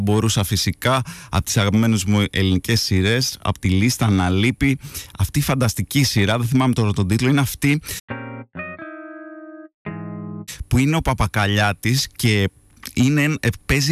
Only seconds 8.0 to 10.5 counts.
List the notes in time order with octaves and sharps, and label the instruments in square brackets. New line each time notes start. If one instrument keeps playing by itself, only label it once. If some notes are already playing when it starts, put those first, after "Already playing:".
[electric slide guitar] A#2 C4 C#4 G4 G#4 A#4
F2 F#3 D#5
D#4 E4
G#2 C#3 E3 G#3